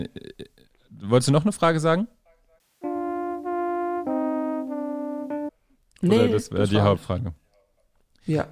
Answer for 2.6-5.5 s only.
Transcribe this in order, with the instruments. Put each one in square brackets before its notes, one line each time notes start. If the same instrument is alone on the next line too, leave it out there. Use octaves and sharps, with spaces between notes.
[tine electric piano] D4 [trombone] F4
[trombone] F4
[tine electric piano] C4 [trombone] D#4
[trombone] D4
[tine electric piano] D4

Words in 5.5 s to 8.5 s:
Oder nee, das wäre die Hauptfrage. Ja.